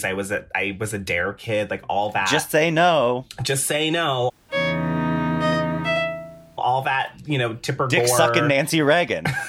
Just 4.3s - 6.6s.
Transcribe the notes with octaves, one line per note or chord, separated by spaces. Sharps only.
E2 C#3 E3 B3 D#4 C#5
D#5
E5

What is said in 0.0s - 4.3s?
I was a, I was a dare kid, like all that. Just say no. Just say no.